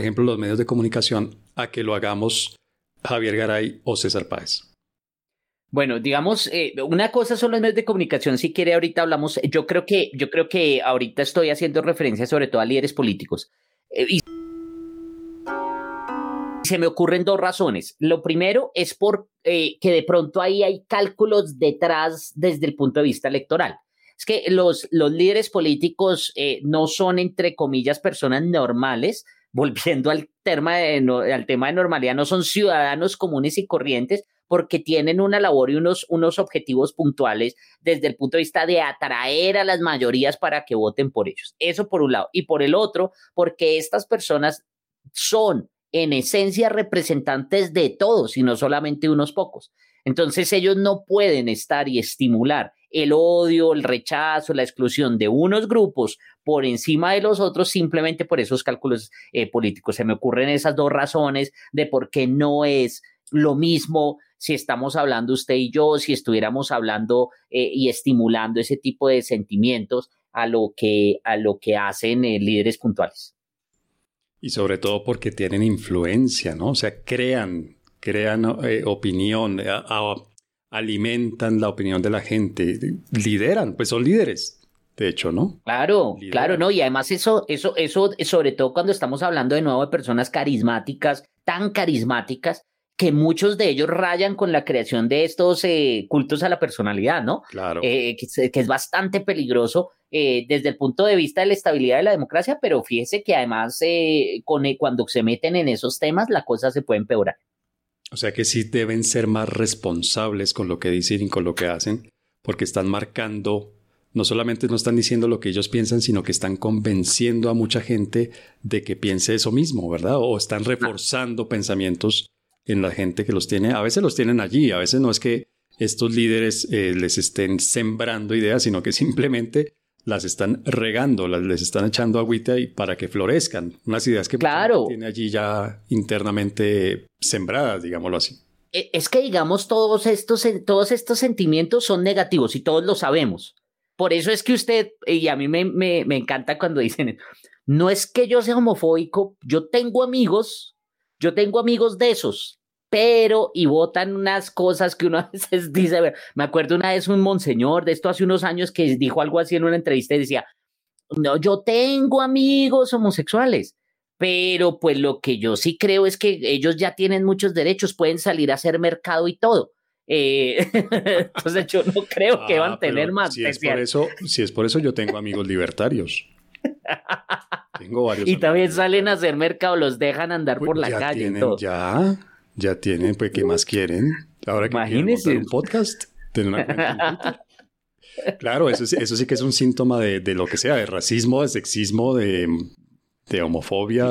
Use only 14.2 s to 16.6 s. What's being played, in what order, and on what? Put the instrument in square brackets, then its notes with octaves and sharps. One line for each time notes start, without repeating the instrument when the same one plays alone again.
[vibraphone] E4
[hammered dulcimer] F#3 C#4 G4
[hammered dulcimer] B3 [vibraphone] C4 D4